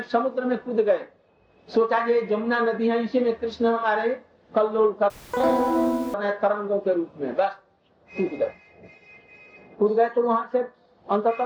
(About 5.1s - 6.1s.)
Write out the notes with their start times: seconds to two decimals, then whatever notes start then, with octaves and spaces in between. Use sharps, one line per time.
5.33 B4
5.37 B3
5.40 C4
5.43 E4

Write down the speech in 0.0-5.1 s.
समुद्र में कूद गए। सोचा ये जमुना नदी है, इसी में कृष्ण हमारे कल्लोल कर